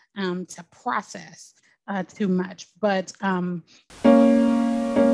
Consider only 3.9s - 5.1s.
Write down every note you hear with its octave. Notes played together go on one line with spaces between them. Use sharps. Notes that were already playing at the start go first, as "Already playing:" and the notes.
A#3 C#4
A#3 C#4